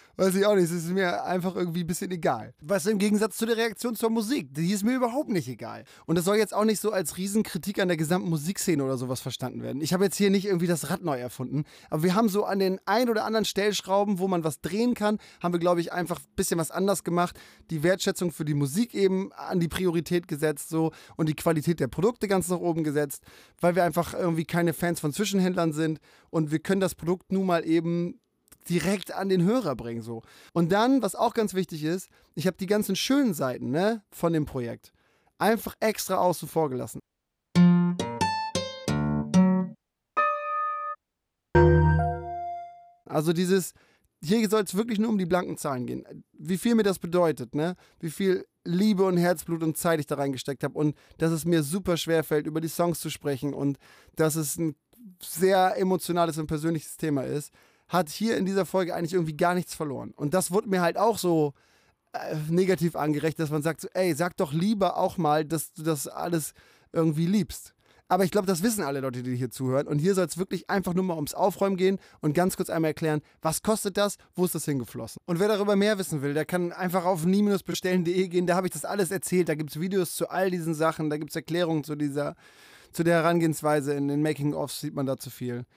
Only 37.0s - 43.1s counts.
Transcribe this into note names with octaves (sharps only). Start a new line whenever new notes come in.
F3
A#2
A5
C5
D2
F#3
D5 D#6
E2 D#3 F4 B4 A#5 G6
F5